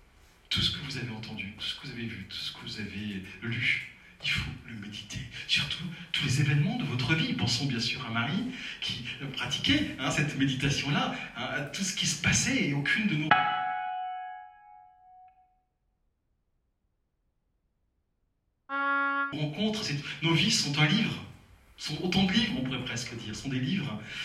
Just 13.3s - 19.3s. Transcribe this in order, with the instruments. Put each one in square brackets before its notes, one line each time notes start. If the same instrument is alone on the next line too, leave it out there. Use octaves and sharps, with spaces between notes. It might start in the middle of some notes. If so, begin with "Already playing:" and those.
[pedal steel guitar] F#5 G#5 E6
[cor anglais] C#4